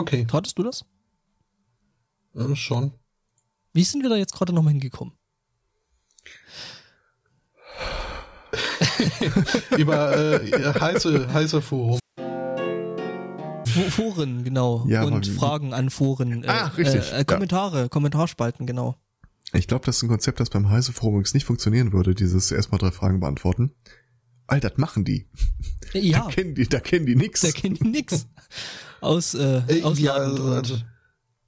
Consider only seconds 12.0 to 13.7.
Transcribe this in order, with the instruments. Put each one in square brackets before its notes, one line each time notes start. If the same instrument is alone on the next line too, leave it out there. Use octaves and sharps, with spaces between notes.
[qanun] C3 F3 A#3
C#3 F3 A3 C#5
C#3 F#3 A#3 A#4
D#3 A#3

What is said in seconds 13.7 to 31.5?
Fo- Foren, genau. Ja, Und Fragen an Foren. Äh, Ah, richtig, Äh, äh, ja. Kommentare, Kommentarspalten, genau. ich glaube, das ist ein Konzept, das beim Heise-Forum übrigens nicht funktionieren würde, dieses erstmal drei Fragen beantworten. All das machen die. Ja, Da kennen die, da kennen die nix. da kennen die nix. Aus, äh, Äh, aus ja, Laden also, und- also,